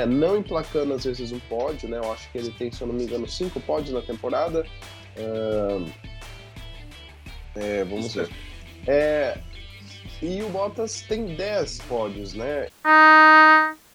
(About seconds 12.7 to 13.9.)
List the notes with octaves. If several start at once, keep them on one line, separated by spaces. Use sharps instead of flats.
D#4